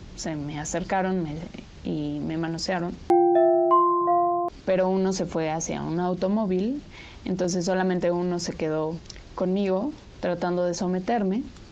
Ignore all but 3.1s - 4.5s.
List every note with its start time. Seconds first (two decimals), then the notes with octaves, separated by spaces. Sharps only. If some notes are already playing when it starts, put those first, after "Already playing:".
Already playing: F4 G5
3.35 E5
3.71 C6
4.07 F5